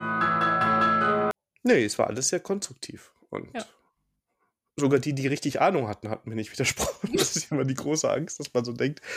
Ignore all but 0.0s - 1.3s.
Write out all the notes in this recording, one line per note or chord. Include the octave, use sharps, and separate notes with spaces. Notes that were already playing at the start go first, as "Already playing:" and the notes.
Already playing: A2 E3 D#6 F#6
E3 E6 G#6
E6 G#6
A2 E6 G#6
E6 G#6
G#3 D#6 F#6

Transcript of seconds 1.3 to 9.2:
Nee, es war alles sehr konstruktiv. Und ja. sogar die, die richtig Ahnung hatten, hatten mir nicht widersprochen. Das ist immer die große Angst, dass man so denkt,